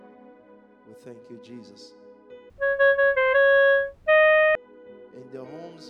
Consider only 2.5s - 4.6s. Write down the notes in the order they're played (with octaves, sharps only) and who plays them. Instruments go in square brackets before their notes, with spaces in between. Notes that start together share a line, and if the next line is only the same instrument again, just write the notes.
[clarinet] C#5
C#5
C#5
C5
C#5
D#5